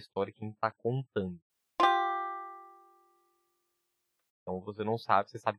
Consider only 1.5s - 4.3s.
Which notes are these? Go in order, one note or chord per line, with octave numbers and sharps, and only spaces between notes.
F4 G4